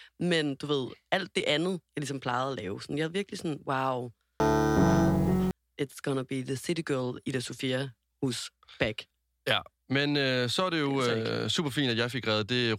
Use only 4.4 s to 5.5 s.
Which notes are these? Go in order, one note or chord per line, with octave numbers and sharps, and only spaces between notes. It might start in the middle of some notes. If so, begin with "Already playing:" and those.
Already playing: D2 A2 D3 A3
F#1 F#2 E3
F#3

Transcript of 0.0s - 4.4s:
Men du ved, alt det andet, jeg ligesom plejede at lave. Sådan, jeg er virkelig sådan, wow,